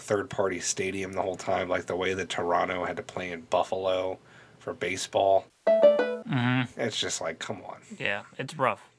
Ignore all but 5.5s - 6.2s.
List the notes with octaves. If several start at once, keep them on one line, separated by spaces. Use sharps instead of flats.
A3 E5
A3 D5
A3 B4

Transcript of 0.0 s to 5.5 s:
third party stadium the whole time like the way that toronto had to play in buffalo for baseball.